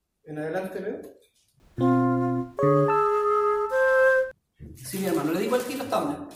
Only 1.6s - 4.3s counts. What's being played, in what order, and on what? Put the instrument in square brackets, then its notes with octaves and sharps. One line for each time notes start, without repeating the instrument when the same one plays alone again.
[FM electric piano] B2 C4 [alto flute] F4
[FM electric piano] D3 C#5 [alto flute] G#4
[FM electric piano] A5 E6
[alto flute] C5